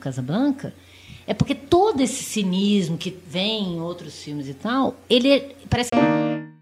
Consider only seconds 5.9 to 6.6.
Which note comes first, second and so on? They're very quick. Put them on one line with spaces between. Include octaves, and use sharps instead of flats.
A#3 D4 D#3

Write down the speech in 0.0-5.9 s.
Casablanca, é porque todo esse cinismo que vem em outros filmes e tal, ele é- parece